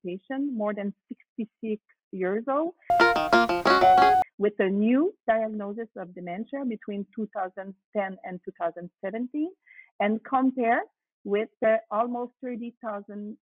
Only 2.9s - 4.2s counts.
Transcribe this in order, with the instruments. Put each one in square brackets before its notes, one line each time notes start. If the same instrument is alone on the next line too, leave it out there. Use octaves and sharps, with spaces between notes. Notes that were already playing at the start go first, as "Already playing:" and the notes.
Already playing: [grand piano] F5
[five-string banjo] F4 A#4
D#3
A#3 F4
F3
G#3 C#4 F#4
[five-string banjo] F#3 [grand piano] F#5
[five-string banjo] C#4 G#4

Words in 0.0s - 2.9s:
patients, more than 66 years old,